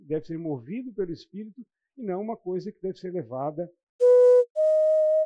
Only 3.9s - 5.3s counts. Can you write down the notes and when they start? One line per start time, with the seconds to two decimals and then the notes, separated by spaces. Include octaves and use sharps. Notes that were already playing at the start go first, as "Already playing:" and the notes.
4.01 B4
4.56 D#5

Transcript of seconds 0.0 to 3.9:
deve ser movido pelo Espírito e não uma coisa que deve ser levada